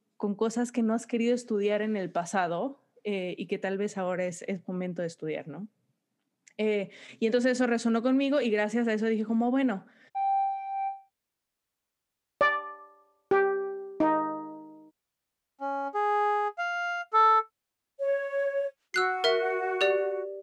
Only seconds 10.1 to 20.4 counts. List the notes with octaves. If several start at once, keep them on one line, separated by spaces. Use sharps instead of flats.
G5
D5
G4
D#4
C#4
G#4
F5
A4
C#5
F#4 E6 F#6 C7
A#4 E5
G4 D5